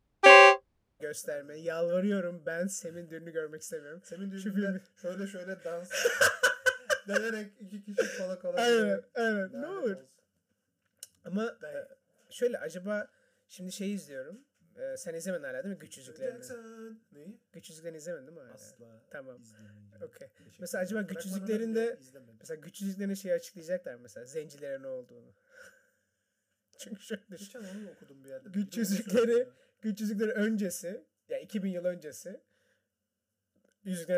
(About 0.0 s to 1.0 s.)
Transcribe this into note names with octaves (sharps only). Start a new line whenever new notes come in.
G4 C5 C#5